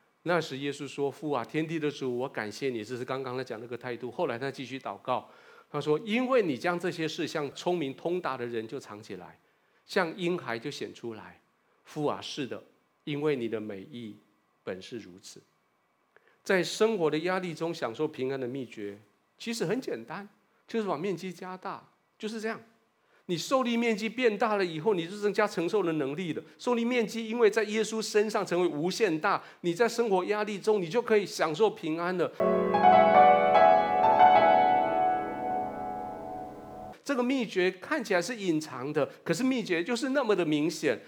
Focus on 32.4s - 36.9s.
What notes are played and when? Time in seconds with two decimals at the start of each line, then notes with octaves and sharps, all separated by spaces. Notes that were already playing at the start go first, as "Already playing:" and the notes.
Already playing: G#2 F#3 A3 B4 C#5 E5
32.74 G#5
32.83 F#5
32.92 E5 G#5
33.14 D5 F#5
33.54 E5 G#5
34.03 A5
34.12 G#5
34.19 F#5 A5
34.35 E5 G#5